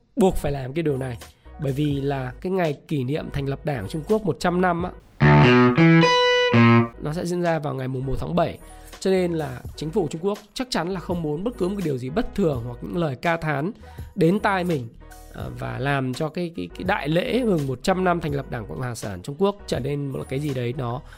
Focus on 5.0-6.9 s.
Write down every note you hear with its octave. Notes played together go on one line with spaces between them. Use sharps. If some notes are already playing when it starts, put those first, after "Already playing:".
D2
B2
E3
B4
A#2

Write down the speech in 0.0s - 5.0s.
buộc phải làm cái điều này bởi vì là cái ngày kỷ niệm thành lập Đảng Trung Quốc 100 năm á,